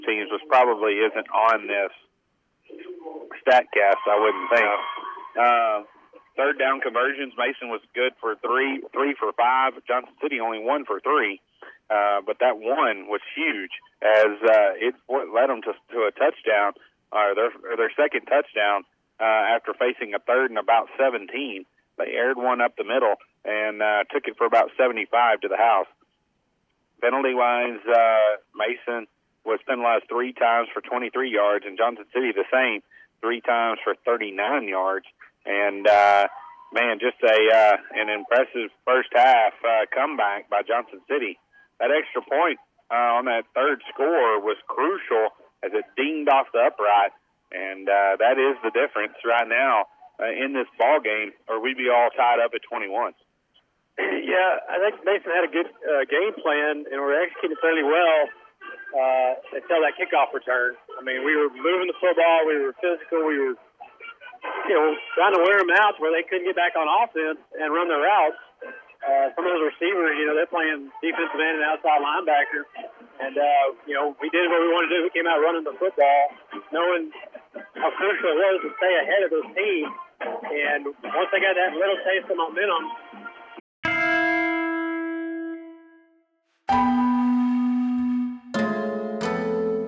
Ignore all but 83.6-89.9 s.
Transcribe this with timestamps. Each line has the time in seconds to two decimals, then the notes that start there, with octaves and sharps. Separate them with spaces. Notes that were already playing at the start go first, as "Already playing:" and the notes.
83.85 E4 F5
86.69 B3 G5 B5
88.54 G#3 A3 F4 C#5
89.21 F2 B3 A4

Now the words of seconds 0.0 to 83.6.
teams, which probably isn't on this Statcast, I wouldn't think. Uh, third down conversions, Mason was good for three, three for five. Johnson City only one for three, uh, but that one was huge as uh, it led them to, to a touchdown, or their or their second touchdown uh, after facing a third and about 17. They aired one up the middle and uh, took it for about 75 to the house. Penalty wise, uh, Mason was penalized three times for 23 yards, and Johnson City the same, three times for 39 yards. And uh, man, just a uh, an impressive first half uh, comeback by Johnson City. That extra point uh, on that third score was crucial as it dinged off the upright, and uh, that is the difference right now uh, in this ball game, or we'd be all tied up at 21. Yeah, I think Mason had a good uh, game plan, and we're executing fairly well uh, until that kickoff return. I mean, we were moving the football, we were physical, we were, you know, trying to wear them out where they couldn't get back on offense and run their routes. Uh, some of those receivers, you know, they're playing defensive end and outside linebacker, and uh, you know, we did what we wanted to do. We came out running the football, knowing how crucial it was to stay ahead of those teams. And once they got that little taste of momentum,